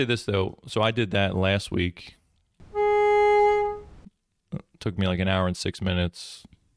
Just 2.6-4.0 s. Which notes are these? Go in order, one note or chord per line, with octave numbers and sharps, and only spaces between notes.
G#4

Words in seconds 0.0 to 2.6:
this though. So I did that last week.